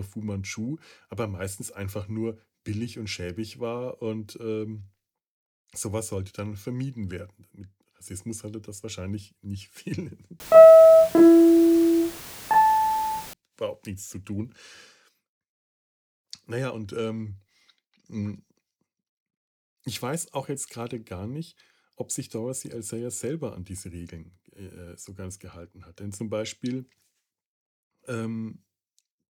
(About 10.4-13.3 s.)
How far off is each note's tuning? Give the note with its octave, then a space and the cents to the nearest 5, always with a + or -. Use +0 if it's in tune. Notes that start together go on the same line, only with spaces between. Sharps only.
E5 -30
E4 +20
A5 -10